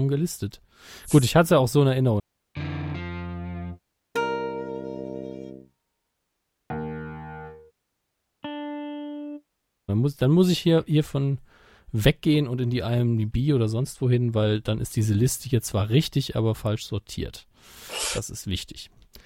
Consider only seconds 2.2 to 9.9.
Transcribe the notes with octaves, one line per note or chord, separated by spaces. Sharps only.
F2 D3 E3
F3
C2 A#4
D#2
D4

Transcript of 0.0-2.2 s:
rumgelistet? Gut, ich hatte es ja auch so in Erinnerung.